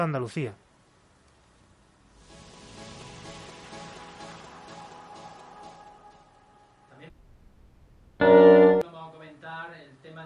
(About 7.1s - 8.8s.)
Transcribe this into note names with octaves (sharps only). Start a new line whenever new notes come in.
F#2 D4 A#4